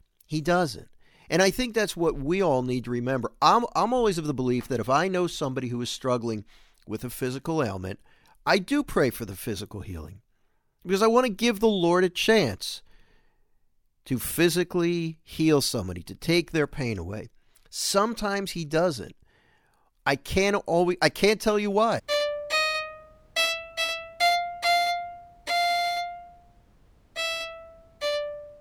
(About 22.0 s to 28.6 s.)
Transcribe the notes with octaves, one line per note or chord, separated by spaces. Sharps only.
D5
D#5
E5
E5
F5
F5
F5
E5
D5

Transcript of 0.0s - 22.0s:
He doesn't. And I think that's what we all need to remember. I'm, I'm always of the belief that if I know somebody who is struggling with a physical ailment, I do pray for the physical healing because I want to give the Lord a chance to physically heal somebody, to take their pain away. Sometimes he doesn't. I can't always I can't tell you why.